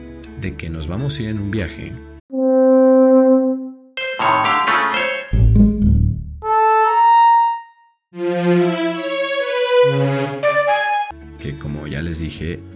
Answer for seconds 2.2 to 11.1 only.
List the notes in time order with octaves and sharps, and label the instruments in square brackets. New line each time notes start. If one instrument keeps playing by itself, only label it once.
[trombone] C4
[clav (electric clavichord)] C5
A2 C3 D#3 C#5
D3 G4 F5
C#3 A3 C#4 F4
C5 C#5
[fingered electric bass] A1
G#3
D1
[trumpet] A4
A#5
[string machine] F3
E4
C#5
B4
C#3
[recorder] D5
G#5